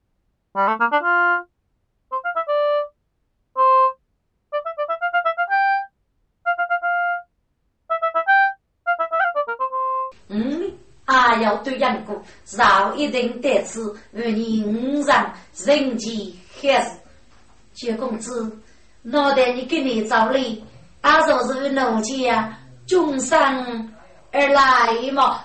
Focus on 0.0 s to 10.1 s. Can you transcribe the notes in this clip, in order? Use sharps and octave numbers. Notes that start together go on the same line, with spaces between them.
G3
A3
A#3
D4
F4
C5
F5
E5
D5
C5
D5
E5
D5
E5
F5
F5
E5
F5
G5
F5
F5
F5
F5
E5
E5
E5
G5
F5
E5
E5
G5
F5
D5
A#4
C5
C5